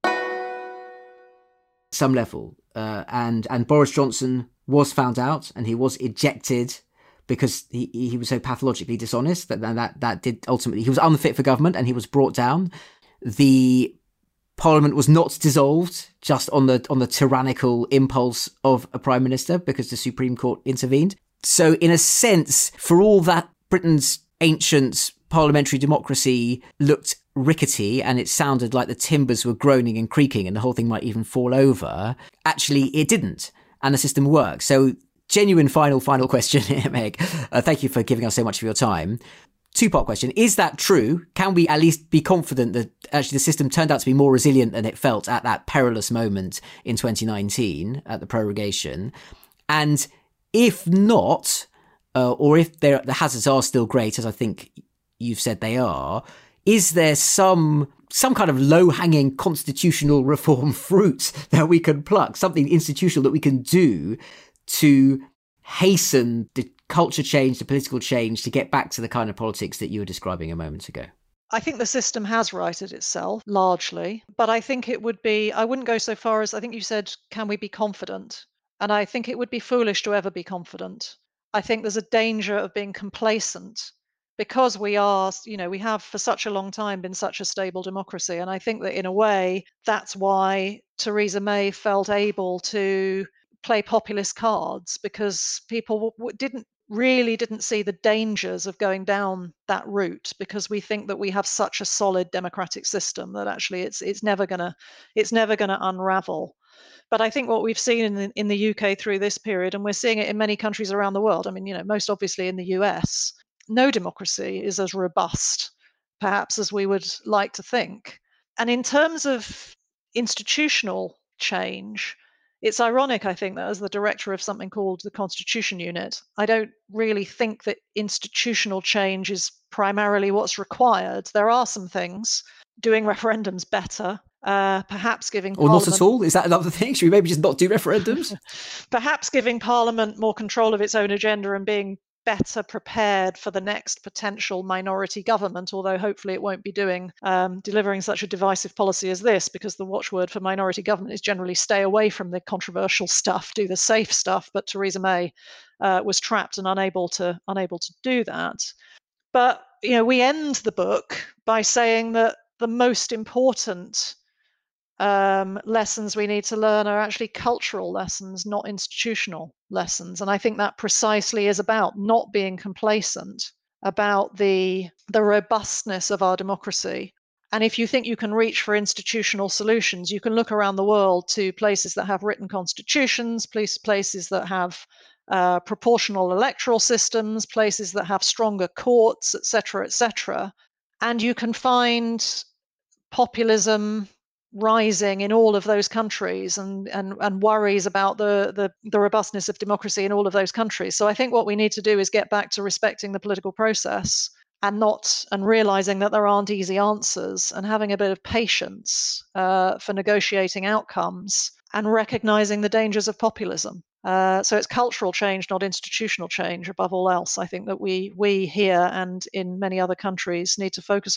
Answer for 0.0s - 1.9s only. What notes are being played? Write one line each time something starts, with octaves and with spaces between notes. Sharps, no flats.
F#4 B4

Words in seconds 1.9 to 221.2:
some level uh, and and boris johnson was found out and he was ejected because he, he was so pathologically dishonest that, that that did ultimately he was unfit for government and he was brought down. The Parliament was not dissolved just on the on the tyrannical impulse of a prime minister because the Supreme Court intervened. So in a sense, for all that Britain's ancient parliamentary democracy looked rickety and it sounded like the timbers were groaning and creaking and the whole thing might even fall over. Actually, it didn't. And the system worked. So, genuine final, final question here, Meg. Uh, thank you for giving us so much of your time. Two part question. Is that true? Can we at least be confident that actually the system turned out to be more resilient than it felt at that perilous moment in 2019 at the prorogation? And if not, uh, or if the hazards are still great, as I think you've said they are, is there some some kind of low hanging constitutional reform fruit that we can pluck, something institutional that we can do to hasten the culture change, the political change, to get back to the kind of politics that you were describing a moment ago? I think the system has righted itself largely, but I think it would be, I wouldn't go so far as I think you said, can we be confident? And I think it would be foolish to ever be confident. I think there's a danger of being complacent because we are, you know, we have for such a long time been such a stable democracy. And I think that in a way, that's why Theresa May felt able to play populist cards because people w- didn't really didn't see the dangers of going down that route because we think that we have such a solid democratic system that actually it's it's never gonna it's never gonna unravel but I think what we've seen in the, in the UK through this period, and we're seeing it in many countries around the world, I mean, you know, most obviously in the US, no democracy is as robust, perhaps, as we would like to think. And in terms of institutional change, it's ironic, I think, that as the director of something called the Constitution Unit, I don't really think that institutional change is primarily what's required. There are some things, doing referendums better, uh, perhaps giving or not at all. Is that another thing? Should we maybe just not do referendums? perhaps giving Parliament more control of its own agenda and being better prepared for the next potential minority government, although hopefully it won't be doing um, delivering such a divisive policy as this, because the watchword for minority government is generally stay away from the controversial stuff, do the safe stuff. But Theresa May uh, was trapped and unable to unable to do that. But you know, we end the book by saying that the most important um, lessons we need to learn are actually cultural lessons, not institutional lessons. And I think that precisely is about not being complacent about the the robustness of our democracy. And if you think you can reach for institutional solutions, you can look around the world to places that have written constitutions, places that have uh, proportional electoral systems, places that have stronger courts, etc., etc. And you can find populism, rising in all of those countries and, and, and worries about the, the, the robustness of democracy in all of those countries. So I think what we need to do is get back to respecting the political process and not and realizing that there aren't easy answers and having a bit of patience uh, for negotiating outcomes and recognizing the dangers of populism. Uh, so it's cultural change, not institutional change, above all else. I think that we we here and in many other countries need to focus